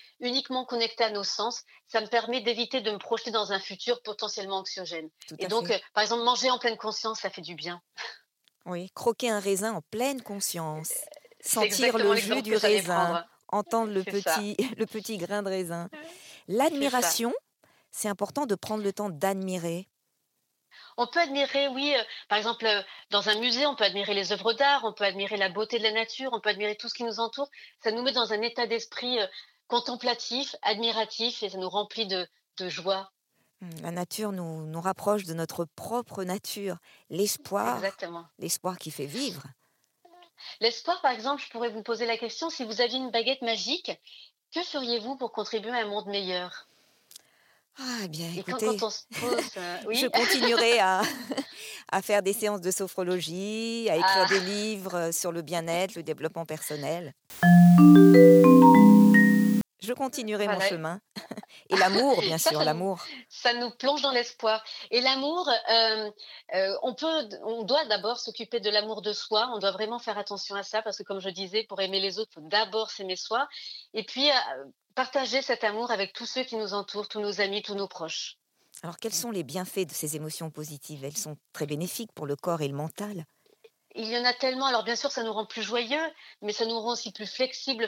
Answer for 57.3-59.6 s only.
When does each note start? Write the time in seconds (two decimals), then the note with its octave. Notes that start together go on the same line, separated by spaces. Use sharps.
57.43 F3
57.78 D4
57.95 G4
58.14 B4
58.44 C4
58.62 A#5
58.75 G#3
59.14 A#6